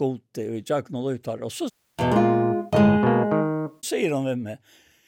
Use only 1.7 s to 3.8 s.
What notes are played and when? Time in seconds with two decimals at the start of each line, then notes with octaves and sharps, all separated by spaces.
1.99 E2 B2
2.11 A#2 G#3 F4
2.73 G1 A2 G#3 D#5
3.03 B2 A#3
3.31 D#3